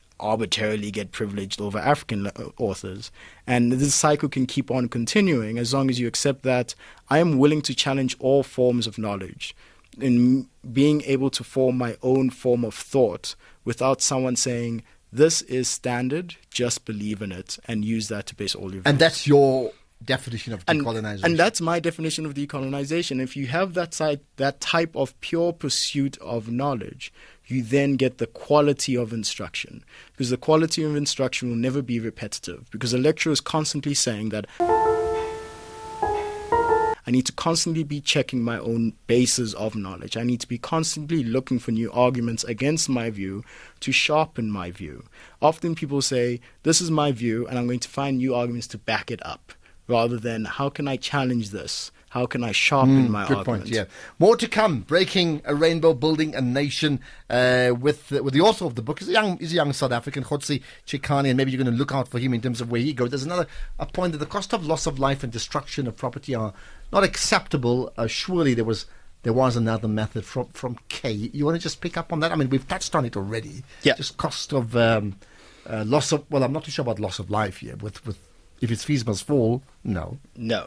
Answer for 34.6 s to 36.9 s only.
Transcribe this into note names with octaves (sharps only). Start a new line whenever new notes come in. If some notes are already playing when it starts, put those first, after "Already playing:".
Already playing: F4 F5
A4 A5
A4 A5
G#4 G#5
A#4 A#5
A4 A5